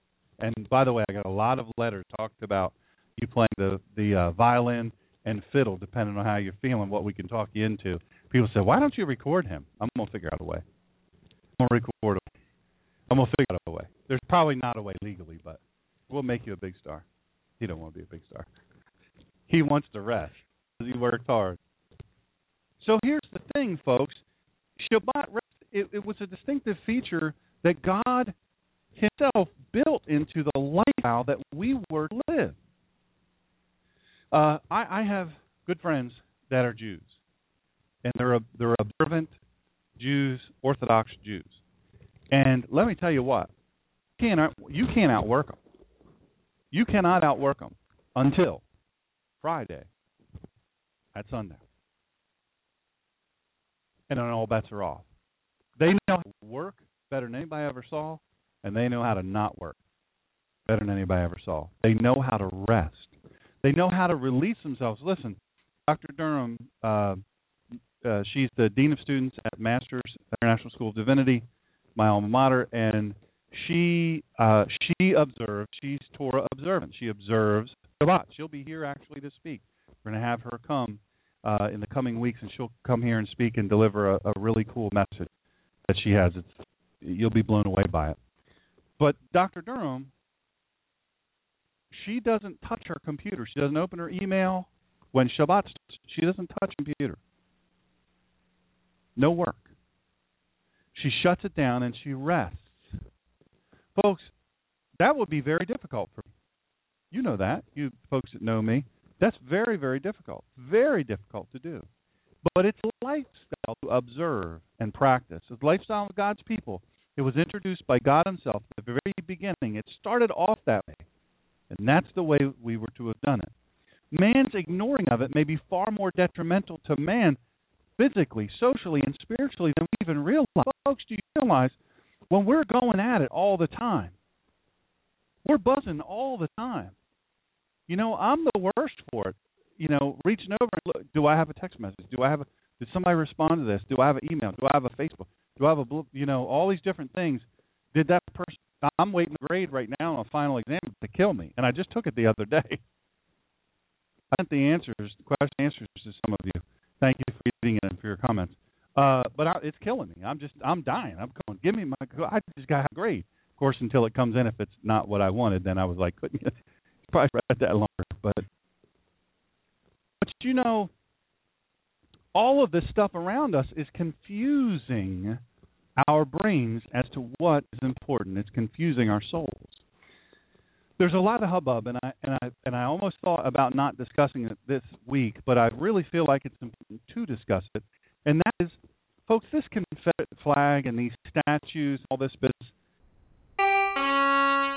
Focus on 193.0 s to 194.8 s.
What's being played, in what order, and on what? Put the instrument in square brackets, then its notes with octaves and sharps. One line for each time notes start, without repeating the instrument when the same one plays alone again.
[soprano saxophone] G4
C#4